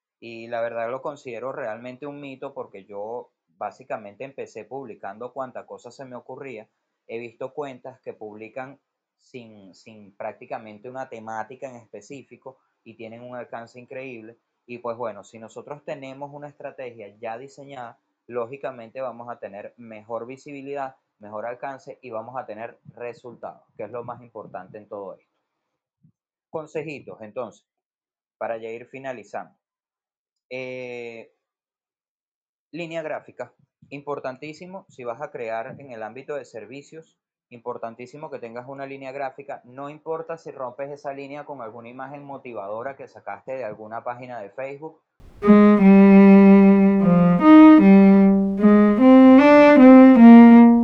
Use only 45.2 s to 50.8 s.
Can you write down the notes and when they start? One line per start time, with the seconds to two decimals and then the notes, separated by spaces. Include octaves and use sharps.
45.43 G#3
45.82 G3
47.02 F3
47.42 D#4
47.82 G3
48.60 G#3
49.01 C4
49.39 D4
49.79 C4
50.19 A#3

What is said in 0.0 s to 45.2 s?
y la verdad lo considero realmente un mito porque yo básicamente empecé publicando cuanta cosa se me ocurría. He visto cuentas que publican sin, sin prácticamente una temática en específico y tienen un alcance increíble. Y pues bueno, si nosotros tenemos una estrategia ya diseñada, lógicamente vamos a tener mejor visibilidad, mejor alcance y vamos a tener resultados, que es lo más importante en todo esto. Consejitos, entonces, para ya ir finalizando. Eh, línea gráfica, importantísimo si vas a crear en el ámbito de servicios importantísimo que tengas una línea gráfica. No importa si rompes esa línea con alguna imagen motivadora que sacaste de alguna página de Facebook